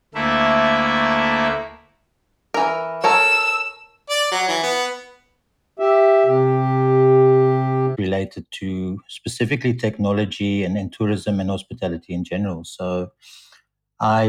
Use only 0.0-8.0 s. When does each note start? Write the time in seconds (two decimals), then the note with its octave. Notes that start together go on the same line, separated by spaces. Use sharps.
0.14 D2 A3 A#3 E4 E5
2.54 E3 A#4
3.04 A4 A#4 C#5 E6
4.09 D5
4.32 F#3
4.49 E3
4.63 B3
5.79 G4 E5
6.25 C3 G4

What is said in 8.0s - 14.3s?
related to specifically technology and, and tourism and hospitality in general. So I